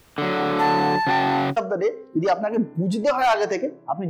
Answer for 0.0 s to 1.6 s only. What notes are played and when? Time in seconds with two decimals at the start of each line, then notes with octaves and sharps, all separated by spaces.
0.18 D3 F#3
0.59 A5
1.07 C#3 F#4 G5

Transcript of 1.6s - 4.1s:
of the day যদি আপনাকে বুঝতে হয় আগে থেকে, আপনি